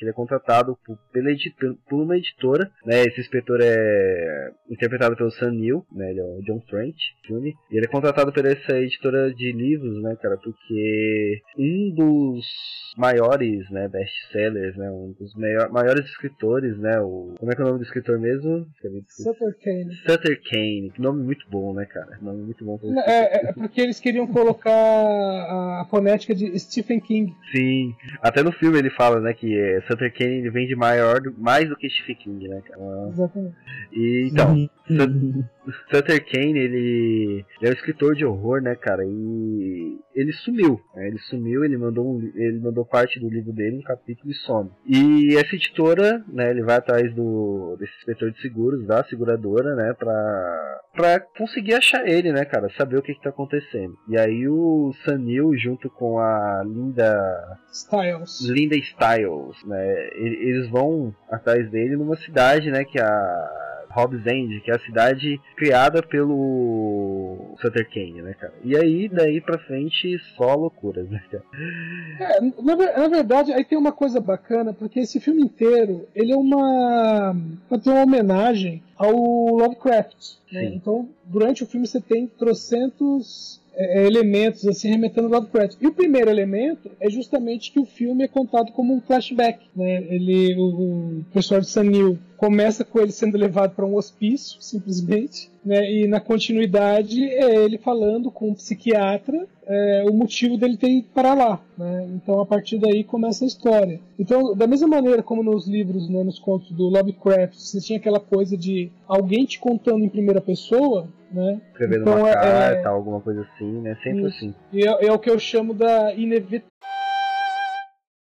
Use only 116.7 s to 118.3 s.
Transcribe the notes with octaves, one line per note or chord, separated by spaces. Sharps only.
G5